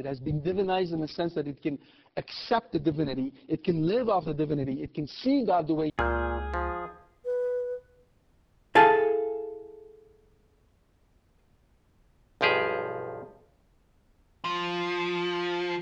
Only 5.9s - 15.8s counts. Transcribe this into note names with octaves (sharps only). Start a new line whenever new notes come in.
C#2 A#2 G#4 F6 G6
F3
B4
E4 G#4 A4 F5 G#5 A5
B1 G2 F3 G4 G#4
F3